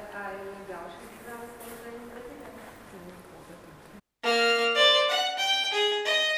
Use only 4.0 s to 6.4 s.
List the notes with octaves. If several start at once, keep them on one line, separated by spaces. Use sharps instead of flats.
A#3 F6
C5 D5
F#5
G5
G#4
D#5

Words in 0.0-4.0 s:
aj ďalší práve samozrejme prezident.